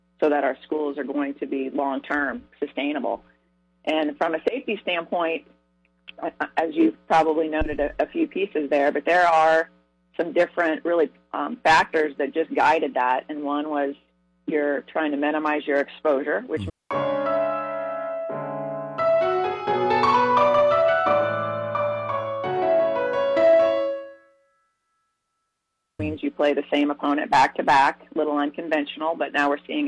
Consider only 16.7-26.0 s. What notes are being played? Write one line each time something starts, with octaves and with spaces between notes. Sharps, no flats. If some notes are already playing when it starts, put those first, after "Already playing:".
C#3 G#3 D4 C#5 C#6
E5 E6
D3 G#3 C#4
E5 E6
F#4 F#5
G#4 G#5
B2 F#3 B3 G#4 G#5
A4 A5
C#6
B4 B5
D5 D6
D5 D6
E5 E6
F#5 F#6
A2 E3 G#3 D5 D6
D5 D6
C#5 C#6
C#3 F#3 A3 C#4 F#4 F#5
E4 E5
C#5
B4
C#5
E4 E5
C#5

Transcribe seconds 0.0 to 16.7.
so that our schools are going to be long term sustainable. And from a safety standpoint, as you've probably noted a, a few pieces there, but there are some different really um, factors that just guided that. And one was you're trying to minimize your exposure, which mm-hmm.